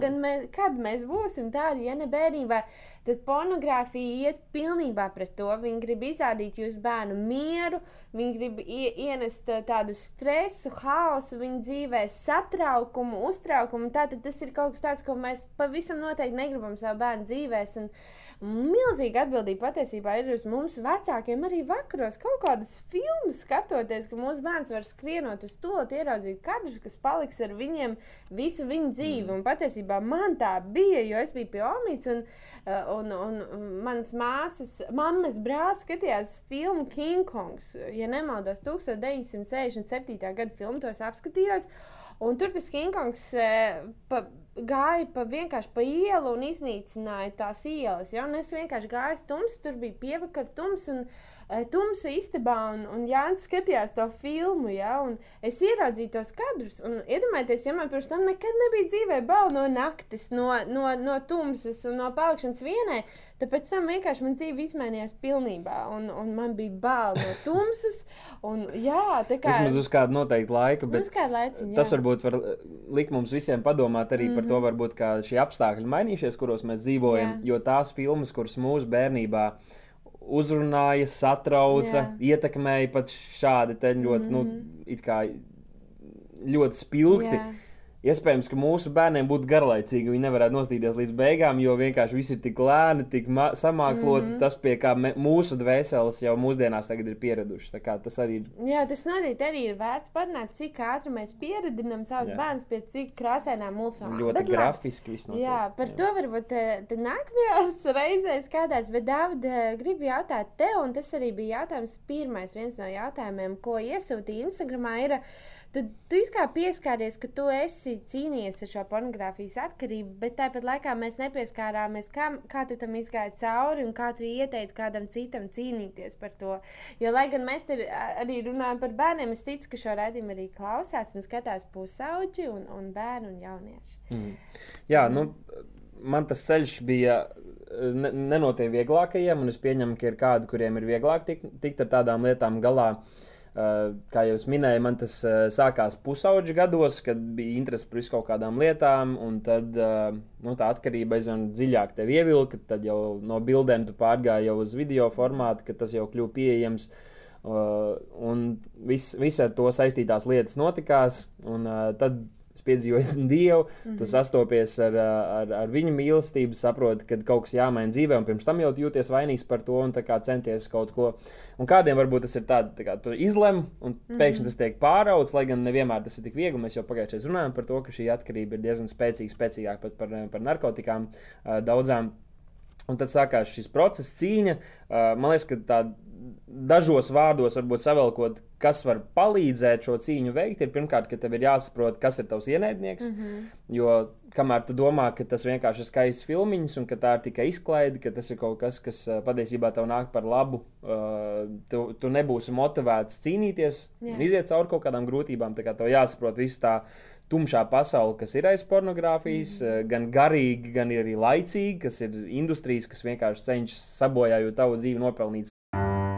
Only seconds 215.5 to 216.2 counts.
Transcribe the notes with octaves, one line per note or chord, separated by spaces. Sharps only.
G2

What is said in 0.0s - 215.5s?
gan mēs, kad mēs būsim tādi, ja ne bērnībā, tad pornogrāfija iet pilnībā pret to. Viņi grib izrādīt jūsu bērnu mieru, viņi grib ie, ienest tādu stresu, haosu viņa dzīvē, satraukumu, uztraukumu. Tātad tas ir kaut kas tāds, ko mēs pavisam noteikti negribam savā bērnu dzīvēs. Milzīga atbildība patiesībā ir uz mums, vecākiem, arī vakaros kaut kādas filmas skatoties, ka mūsu bērns var skrienot uz to, ieraudzīt kadrus, kas paliks ar viņiem visu viņu dzīvi. Mm. Un patiesībā man tā bija, jo es biju pie Omīts un, un, un, un manas māsas, mammas brālis skatījās filmu King Kongs. Ja nemaldos, 1967. gada filmu tos apskatījos. Un tur tas Kinkongs eh, pa, gāja pa vienkārši pa ielu un iznīcināja tās ielas. Ja? Un es vienkārši gāju tumsā, tur bija pievakar tums un e, tumsa istabā. Un, un Jānis skatījās to filmu, ja? un es ieraudzīju tos kadrus. Un iedomājieties, ja man pirms tam nekad nebija dzīvē bail no naktis, no, no, no tumsas un no palikšanas vienai, tad pēc tam vienkārši man dzīve izmainījās pilnībā. Un, un man bija bail no tumsas. Un, jā, tā kā Vismaz uz kādu noteiktu laiku, bet uz kādu laiciņu. Tas jā. varbūt var likt mums visiem padomāt arī mm -hmm. Par to, varbūt, kā šie apstākļi mainījušies, kuros mēs dzīvojam. Jā. Jo tās filmas, kuras mūsu bērnībā uzrunāja, satrauca, Jā. ietekmēja pat šādi ļoti, mm -hmm. nu, it kā ļoti spilgti. Jā. Iespējams, ka mūsu bērniem būtu garlaicīgi, viņi nevarētu nostīties līdz beigām, jo vienkārši viss ir tik lēni, tik samāksloti. Mm. -hmm. Tas, pie kā me, mūsu dvēseles jau mūsdienās ir kā Tas arī ir Jā, tas noteikti arī ir vērts parunāt, cik ātri mēs pieredzinām savus Jā. bērnus pie cik krāsainām multfilmām. ļoti Bet grafiski. viss notiek. Jā, par jā. to varbūt eh, tad nākamajās reizēs kādās, bet Dāvid, gribu jautāt tev, un tas arī bija jautājums pirmais, viens no jautājumiem, ko iesūtīja Instagramā, ir, tu, tu kā pieskāries, ka tu esi cīnījies ar šo pornogrāfijas atkarību, bet tāpat laikā mēs nepieskārāmies, kā, kā tu tam izgāji cauri un kā tu ieteiktu kādam citam cīnīties par to. Jo, lai gan mēs arī runājam par bērniem, es ticu, ka šo raidījumu arī klausās un skatās pusauģi un, un bērni un jaunieši. Mm. Jā, nu man tas ceļš bija ne, nenotiek vieglākajiem, un es pieņemu, ka ir kādi, kuriem ir vieglāk tikt, tikt ar tādām lietām galā. Uh, kā jau minēju, man tas uh, sākās pusauģa gados, kad bija interese par visu kaut kādām lietām, un tad uh, nu, tā atkarība aizvien dziļāk tev ievilka. Tad jau no bildēm tu pārgāji jau uz video formātu, kad tas jau kļuva pieejams. Uh, un viss vis ar to saistītās lietas notikās. Un, uh, tad es piedzīvoju Dievu, mm -hmm. tu sastopies ar, ar, ar viņa mīlestību, saproti, ka kaut kas jāmaina dzīvē, un pirms tam jau jūties vainīgs par to un centies kaut ko. Un kādiem varbūt tas ir tāds, tā kā tu izlem, un pēkšņi mm -hmm. tas tiek pāraudzis, lai gan nevienmēr tas ir tik viegli. Mēs jau pagājušajā runājām par to, ka šī atkarība ir diezgan spēcīga, spēcīgāka pat par, par narkotikām daudzām. Un tad sākās šis process, cīņa. Man liekas, ka tā dažos vārdos, varbūt savelkot, kas var palīdzēt šo cīņu veikt, ir pirmkārt, ka tev ir jāsaprot, kas ir tavs ienaidnieks. Mm -hmm. Jo kamēr tu domā, ka tas vienkārši ir skaists filmiņš un ka tā ir tikai izklaide, ka tas ir kaut kas, kas patiesībā tev nāk par labu, uh, tu, tu nebūsi motivēts cīnīties yeah. un iziet cauri kaut kādām grūtībām. Tā kā tev jāsaprot viss tā tumšā pasaule, kas ir aiz pornogrāfijas, mm. gan garīgi, gan arī laicīgi, kas ir industrijas, kas vienkārši cenšas sabojājot tavu dzīvi, nopelnīt